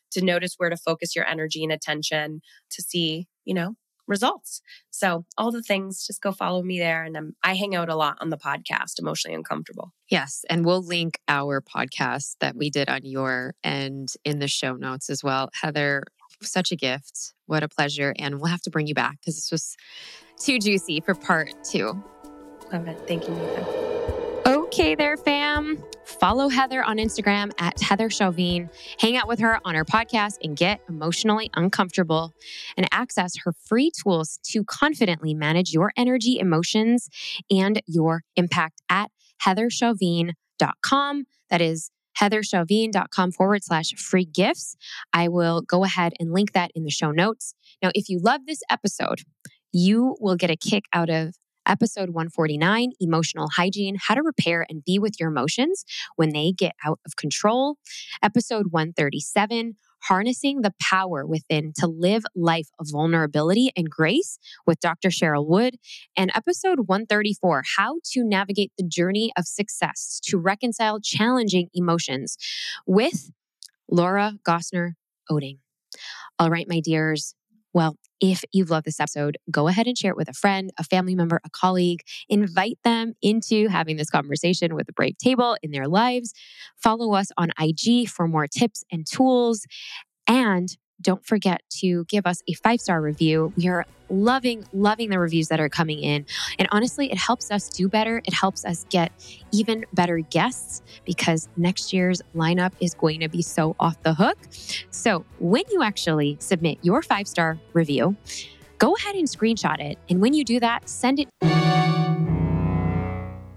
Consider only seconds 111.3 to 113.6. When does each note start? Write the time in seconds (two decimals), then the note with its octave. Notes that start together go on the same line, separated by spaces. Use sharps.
111.42 D#3 E3 F#4 C#5 D5 F#5
112.23 B1 F#2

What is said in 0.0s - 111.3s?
to notice where to focus your energy and attention to see, you know, results. So all the things, just go follow me there. And I'm, I hang out a lot on the podcast, Emotionally Uncomfortable. Yes. And we'll link our podcast that we did on your end in the show notes as well. Heather, such a gift. What a pleasure. And we'll have to bring you back because this was too juicy for part two. Love it. Thank you, Nathan. Okay, there, fam. Follow Heather on Instagram at Heather Chauvin. Hang out with her on her podcast and get emotionally uncomfortable and access her free tools to confidently manage your energy, emotions, and your impact at heatherchauvin.com. That is heatherchauvin.com forward slash free gifts. I will go ahead and link that in the show notes. Now, if you love this episode, you will get a kick out of episode 149 Emotional Hygiene How to Repair and Be with Your Emotions When They Get Out of Control. Episode 137 Harnessing the Power Within to Live Life of Vulnerability and Grace with Dr. Cheryl Wood. And episode 134 How to Navigate the Journey of Success to Reconcile Challenging Emotions with Laura Gassner Otting. All right, my dears. Well, if you've loved this episode, go ahead and share it with a friend, a family member, a colleague. Invite them into having this conversation with the Brave Table in their lives. Follow us on IG for more tips and tools. And don't forget to give us a five star review. We are loving, loving the reviews that are coming in. And honestly, it helps us do better. It helps us get even better guests because next year's lineup is going to be so off the hook. So when you actually submit your five star review, go ahead and screenshot it. And when you do that, send it